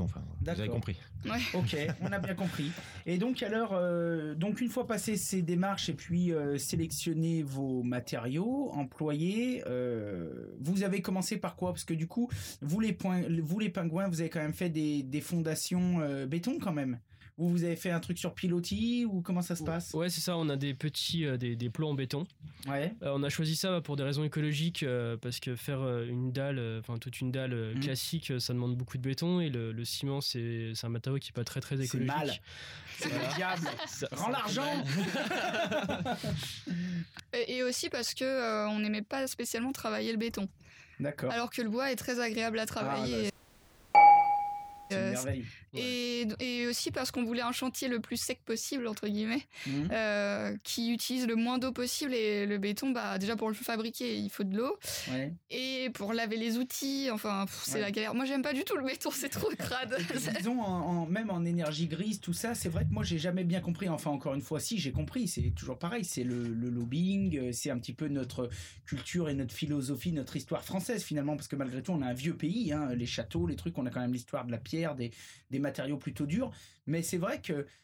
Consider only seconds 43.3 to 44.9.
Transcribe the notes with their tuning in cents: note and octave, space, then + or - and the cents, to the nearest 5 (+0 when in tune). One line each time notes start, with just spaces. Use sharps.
G#5 -30